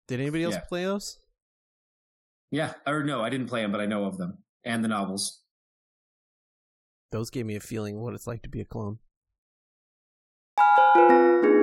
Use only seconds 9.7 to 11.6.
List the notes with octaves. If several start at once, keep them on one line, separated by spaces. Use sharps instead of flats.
G#5 B5 F6
C5 G#5 B5
F4 B4
C4 A#6
A#3 C4 D4 D#4 G#4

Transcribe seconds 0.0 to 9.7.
Did anybody else Yeah. play those? Yeah, or no, I didn't play them, but I know of them and the novels. Those gave me a feeling of what it's like to be a clone.